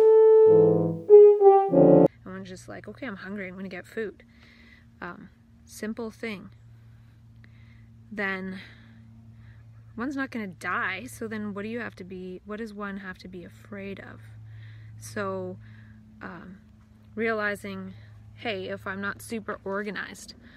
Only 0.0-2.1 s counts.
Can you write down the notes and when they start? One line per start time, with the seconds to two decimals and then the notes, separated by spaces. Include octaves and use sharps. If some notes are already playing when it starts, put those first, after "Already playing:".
Already playing: A4
0.48 G#2 E3
1.09 G#4
1.40 G4
1.71 D#2 D3 F3 C#4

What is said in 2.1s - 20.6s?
and when just like, okay, I'm hungry, I'm going to get food. Um, simple thing. Then one's not going to die, so then what do you have to be, what does one have to be afraid of? So, um, realizing, hey, if I'm not super organized,